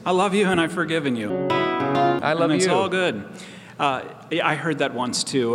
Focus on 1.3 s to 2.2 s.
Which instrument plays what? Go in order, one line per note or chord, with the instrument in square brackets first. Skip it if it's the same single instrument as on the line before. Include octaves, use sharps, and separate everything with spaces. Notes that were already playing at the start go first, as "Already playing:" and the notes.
Already playing: [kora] C#3 F#3 D4
B3 E4
C#3
F4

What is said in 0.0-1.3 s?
I love you and I've forgiven you.